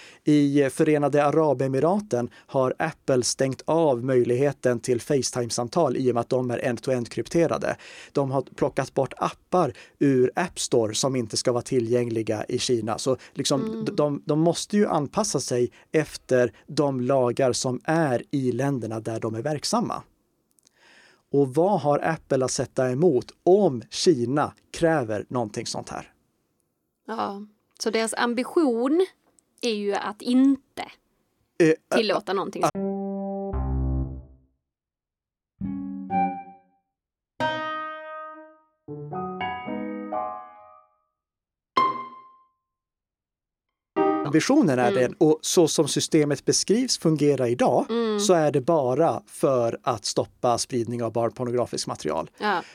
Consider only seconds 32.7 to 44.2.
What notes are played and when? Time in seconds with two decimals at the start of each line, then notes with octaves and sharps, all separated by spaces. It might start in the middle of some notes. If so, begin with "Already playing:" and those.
32.75 G3
33.53 C2
35.61 G3 A#3 C#4
36.10 F#3 C#4 G5
37.40 D#4
38.88 D3
39.11 F#3 F#5 D#6
39.41 F#5 B5 G#6 C#7 F7
39.65 G#3 B3 D#4
40.12 D#5 F#5 G#5 C6 D6
41.77 C6
43.96 D#4 G4